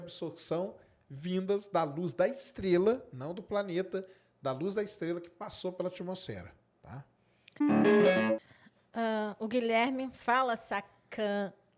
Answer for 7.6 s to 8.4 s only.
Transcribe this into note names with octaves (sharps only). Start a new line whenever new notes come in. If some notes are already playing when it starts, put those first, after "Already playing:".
Already playing: D4
A2
A3 G#4
F#3
C#5
A2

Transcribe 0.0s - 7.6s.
absorção vindas da luz da estrela, não do planeta, da luz da estrela que passou pela atmosfera. Tá?